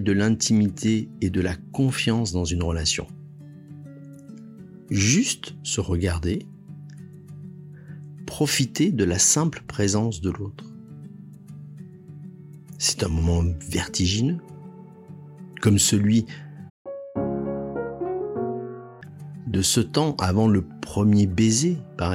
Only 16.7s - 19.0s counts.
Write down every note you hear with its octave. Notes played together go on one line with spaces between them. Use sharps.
C#5
C#2 C#3 F3 G#3 C#5
C#5
A#4
F4
F#4
G#4
B2 A#3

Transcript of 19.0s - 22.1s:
de ce temps avant le premier baiser, par